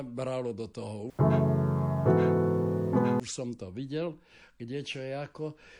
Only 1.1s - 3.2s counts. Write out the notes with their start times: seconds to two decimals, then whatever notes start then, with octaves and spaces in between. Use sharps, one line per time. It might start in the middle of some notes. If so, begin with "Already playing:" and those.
1.19 F#2 C#3 E3 A3
2.05 G#2 E3 B3 F#4 A4
2.93 B2 G#3 B3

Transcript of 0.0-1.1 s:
bralo do toho.